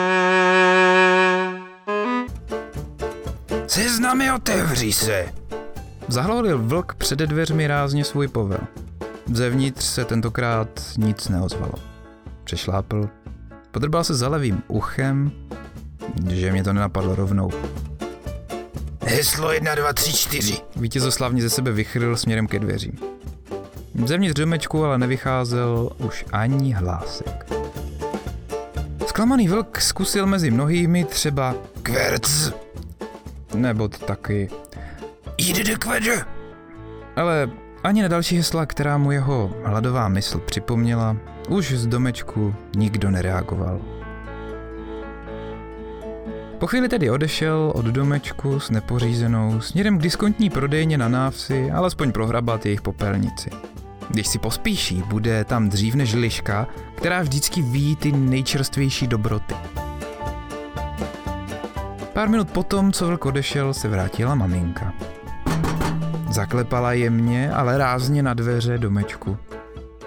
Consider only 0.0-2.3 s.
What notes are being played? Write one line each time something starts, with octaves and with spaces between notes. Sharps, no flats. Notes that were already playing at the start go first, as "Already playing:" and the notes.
Already playing: F#3
G#3
B3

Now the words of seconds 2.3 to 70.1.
Seznamy otevří se! Zahlalil vlk přede dveřmi rázně svůj povel. Zevnitř se tentokrát nic neozvalo. Přešlápl, podrbal se za levým uchem, že mě to nenapadlo rovnou. Heslo 1, 2, 3, 4. Vítězoslavně ze sebe vychrl směrem ke dveřím. Zevnitř domečku ale nevycházel už ani hlásek. Zklamaný vlk zkusil mezi mnohými třeba kverc, nebo taky jde do Ale ani na další hesla, která mu jeho hladová mysl připomněla, už z domečku nikdo nereagoval. Po chvíli tedy odešel od domečku s nepořízenou směrem k diskontní prodejně na návsi, alespoň prohrabat jejich popelnici. Když si pospíší, bude tam dřív než liška, která vždycky ví ty nejčerstvější dobroty. Pár minut potom, co vlk odešel, se vrátila maminka. Zaklepala jemně, ale rázně na dveře domečku.